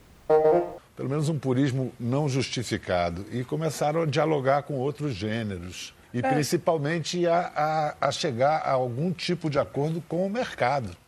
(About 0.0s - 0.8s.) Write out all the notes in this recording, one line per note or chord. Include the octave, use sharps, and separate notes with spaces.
D#3
D#3
F3